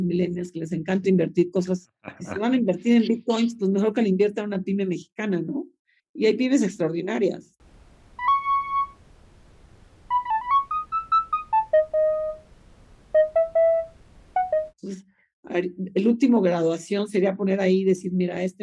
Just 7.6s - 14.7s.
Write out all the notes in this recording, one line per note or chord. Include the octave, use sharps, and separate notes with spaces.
B5
C#6
B5
B5
A5
B5
C#6
D#6
E6
E6
D#6
A5
D#5
D#5
D#5
E5
E5
F#5
D#5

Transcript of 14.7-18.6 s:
Entonces, el último graduación sería poner ahí y decir, mira, esta